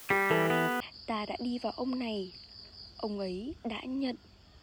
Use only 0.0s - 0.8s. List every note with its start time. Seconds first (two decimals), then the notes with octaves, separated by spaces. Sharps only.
0.10 G3 G4
0.30 E3 A4
0.50 B3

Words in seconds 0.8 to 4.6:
Ta đã đi vào ông này. Ông ấy đã nhận